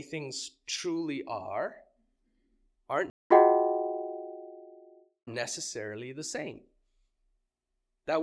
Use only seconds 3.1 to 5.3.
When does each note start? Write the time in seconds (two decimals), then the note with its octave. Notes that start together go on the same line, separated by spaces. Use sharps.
3.30 F4 F#4 G#4 D#5 F#5 G5